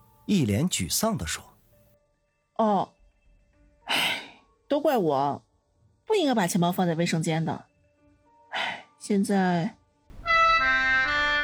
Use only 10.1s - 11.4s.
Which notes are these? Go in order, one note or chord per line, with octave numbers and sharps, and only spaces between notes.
E5
C4
D4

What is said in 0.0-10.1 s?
一脸沮丧的说：“哦，唉，都怪我，不应该把钱包放在卫生间的。唉，现在